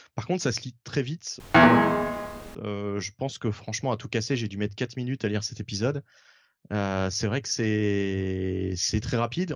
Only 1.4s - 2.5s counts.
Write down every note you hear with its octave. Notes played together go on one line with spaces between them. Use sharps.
E2
A#2
G#3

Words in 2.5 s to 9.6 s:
je pense que franchement, à tout casser, j'ai dû mettre 4 minutes à lire cet épisode. c'est vrai que c'est c'est très rapide.